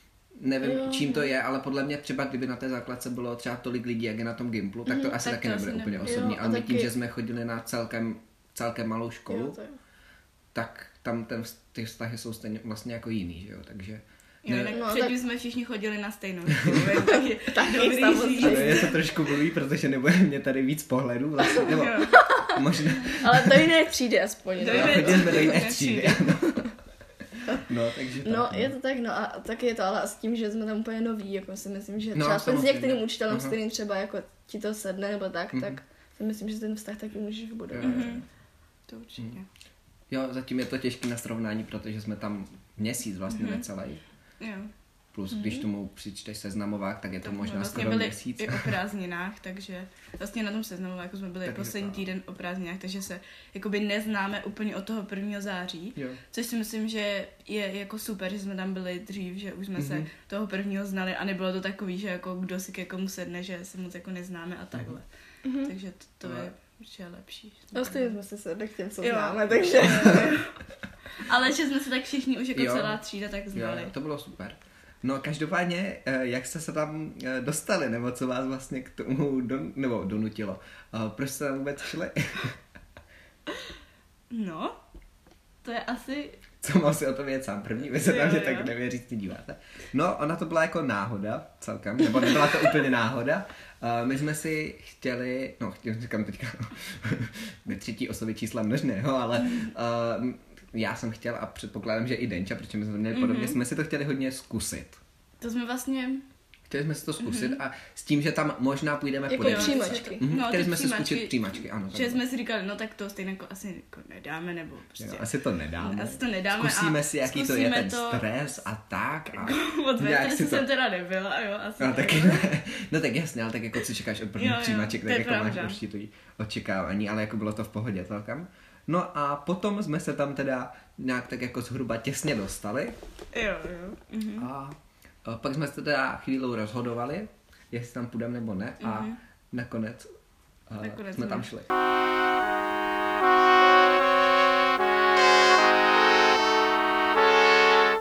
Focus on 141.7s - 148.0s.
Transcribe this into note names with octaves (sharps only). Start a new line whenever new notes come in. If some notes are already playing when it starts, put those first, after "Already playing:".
Already playing: C4 D#4 F#4
F#5
G#3 D#4 F#4
C4 D#4 F#4
C#5
C4 F#4
G#3 C#4 F#4
C5
G#3 C4 D#4 F#4
A4
A3 D#4 F#4
G#3 C#4 F#4 A4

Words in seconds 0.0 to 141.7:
nevím, Jo, čím to je, ale podle mě třeba kdyby na té základce bylo třeba tolik lidí, jak je na tom Gimplu, tak to Mhm, asi tak taky to nebude asi úplně nebude. osobní, Jo, a ale my tím, taky- že jsme chodili na celkem, celkem malou školu, Jo, to tak tam ten, ty vztahy jsou stejně vlastně jako jiný, že jo, takže... Jo, Ne- jinak No, předtím tak- jsme všichni chodili na stejnou školu, taky, Taky, dobrý samozřejmě. Je to trošku blbý, protože nebude mě tady víc pohledů vlastně, nebo možná, Ale to jiné třídy aspoň. Do no. jiné do jiné jiné třídy, třídy. ano. No, takže No, tak, je to tak, no a taky je to ale s tím, že jsme tam úplně noví, jako si myslím, že No, třeba s některým učitelem, s Aha. kterým třeba jako ti to sedne nebo tak, Mhm. tak si myslím, že ten vztah taky můžeš vybudovat. Jo, jo. Mhm. To určitě. Jo, zatím je to těžké na srovnání, protože jsme tam měsíc vlastně Mhm. necelý. Jo. Plus, když tomu přičteš seznamovák, tak je to Tak možná vlastně skoro byli měsíc. i o prázdninách, takže vlastně na tom seznamu jako jsme byli Tak poslední vypadá. týden o prázdninách, takže se jakoby neznáme úplně od toho 1. září. Jo. Což si myslím, že je jako super, že jsme tam byli dřív, že už jsme mm-hmm. se Mhm. toho prvního znali a nebylo to takový, že jako kdo si ke komu sedne, že se moc jako neznáme a takhle. takže to, to je určitě lepší. Stejně jsme se sedli k těm, co Jo. známe, takže... Ale že jsme se tak všichni už jako Jo. celá třída tak Jo, znali. to bylo super. No každopádně, eh, jak jste se tam eh, dostali, nebo co vás vlastně k tomu don, nebo donutilo? Proč jste tam vůbec šli? No, to je asi... Co mám si o tom vědět sám první? Vy se tam, že tak nevěříte, díváte. No, ona to byla jako náhoda celkem, nebo nebyla to úplně náhoda. Uh, my jsme si chtěli, no, chtěli, říkám teďka, ve třetí osobě čísla množného, ale uh, já jsem chtěl a předpokládám, že i Denča, protože my jsme to měli podobně, Mhm. jsme si to chtěli hodně zkusit. To jsme vlastně... Chtěli jsme si to zkusit a s tím, že tam možná půjdeme Jako po Jo, devítce. přijímačky. Mhm, No, chtěli jsme si zkusit přijímačky, ano. Že jsme si říkali, no tak to stejně jako asi jako nedáme, nebo prostě... Jo, asi to nedáme. Asi to nedáme Zkusíme a si, jaký to je ten to- stres a tak. A nějak si to- jsem teda nebyla, jo, asi No, ne. taky ne. No tak jasně, ale tak jako co čekáš od první Jo, jo, přijímaček, to tak jako máš určitý očekávání, ale jako bylo to v pohodě celkem. No a potom jsme se tam teda nějak tak jako zhruba těsně dostali Jo, jo. Mhm. a, a pak jsme se teda chvíli rozhodovali, jestli tam půjdeme nebo ne a Mhm. nakonec, a Nakonec jsme tam šli.